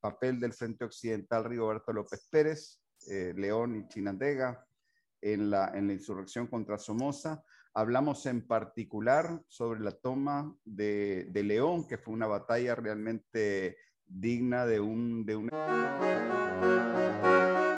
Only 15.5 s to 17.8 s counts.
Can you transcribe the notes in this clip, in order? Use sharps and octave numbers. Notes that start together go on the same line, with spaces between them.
D#3
A#3 F#4
C#3
F#3 D#4 G#4
A#2
G#3 F#4
F#2
F#3 A#3 F#4
A#2
F#3 D#4
G#2
F#3 C#4 F#4 A#4
F#3
D#4 F#4